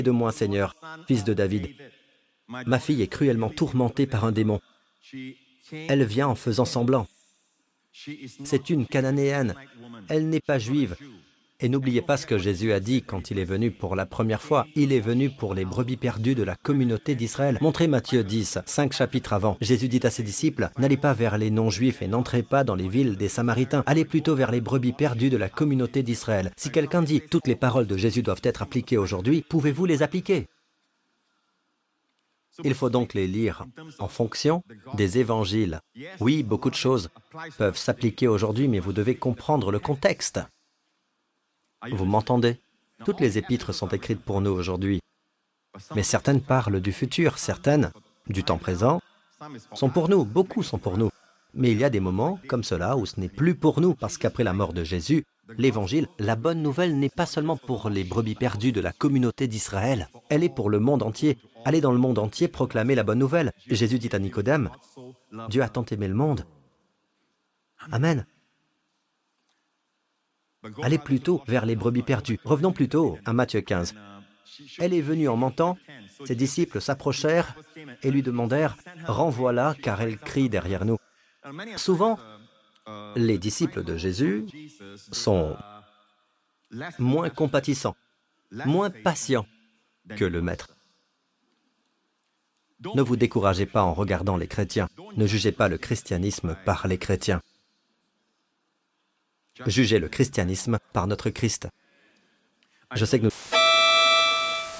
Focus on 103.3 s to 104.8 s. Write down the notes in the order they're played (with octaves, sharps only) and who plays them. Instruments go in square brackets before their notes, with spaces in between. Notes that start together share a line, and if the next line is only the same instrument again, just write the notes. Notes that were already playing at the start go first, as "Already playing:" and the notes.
[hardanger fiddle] E5 D6